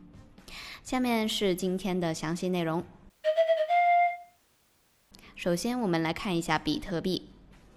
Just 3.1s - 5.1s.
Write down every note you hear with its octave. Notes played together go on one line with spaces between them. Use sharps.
D#5
E5
E5
D#5
F5